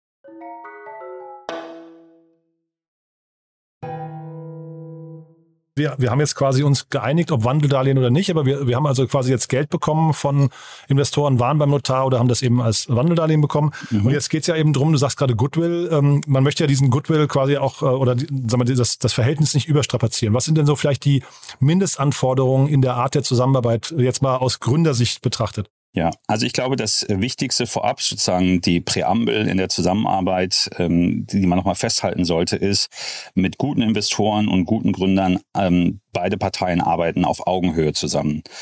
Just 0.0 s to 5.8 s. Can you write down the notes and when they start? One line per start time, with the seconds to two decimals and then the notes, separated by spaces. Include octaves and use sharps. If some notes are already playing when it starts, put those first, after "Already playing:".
0.24 E4 C#5
0.41 F5 A#5 C#7
0.64 G#4 C#6 D#6 F#6 B6 C#7
0.86 D5 E5 A5 B6
1.00 F#4 C5 E6
1.20 G#5
1.49 E3
3.82 D#3 E3 B4 G5 G#5